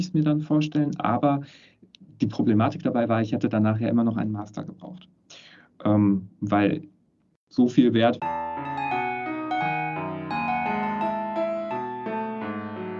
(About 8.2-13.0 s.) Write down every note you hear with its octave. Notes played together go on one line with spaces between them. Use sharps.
E2 A5
C#3
A5
G#5
B2 F#5
D#4
F#5
D#3 G#5
F#2
D#2 G#5
F#5
G#3 A5
A5
E4 A5
E4
B2 A5
A3
G#2
F#3